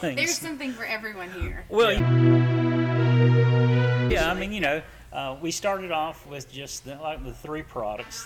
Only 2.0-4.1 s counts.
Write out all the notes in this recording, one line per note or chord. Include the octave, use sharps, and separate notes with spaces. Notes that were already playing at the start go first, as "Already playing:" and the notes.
Already playing: B2 E4
A#4
B4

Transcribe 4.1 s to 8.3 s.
yeah, I mean, you know, uh, we started off with just the, like the three products.